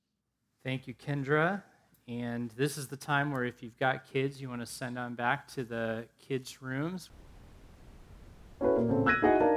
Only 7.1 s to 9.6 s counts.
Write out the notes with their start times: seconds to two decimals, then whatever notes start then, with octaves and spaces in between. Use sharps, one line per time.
8.61 C#4 E4 F#4 A4 B4
8.76 A#2 A#3
8.89 A1 C#3 C4 A4
9.06 E6 F#6 G#6 A#6 D#7
9.22 D#4 E4 F#4 G#4 D#5 F#5
9.40 D4 D#4 A#4 D5 F5 A5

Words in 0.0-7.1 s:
Thank you, Kendra. And this is the time where if you've got kids, you want to send on back to the kids' rooms.